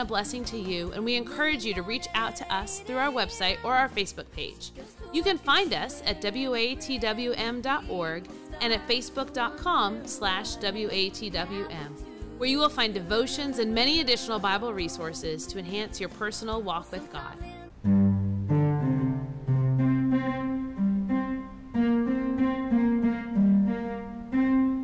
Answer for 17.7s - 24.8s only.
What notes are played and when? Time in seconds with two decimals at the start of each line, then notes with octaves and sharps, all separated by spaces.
17.85 G2
18.49 D3
18.82 C3
19.47 C3
19.79 C4
20.11 C4
20.77 G3
21.09 C4
21.74 A#3
22.06 C4
22.39 C4
22.71 A#3
23.03 A#3
23.35 G3
23.68 A#3
24.33 C4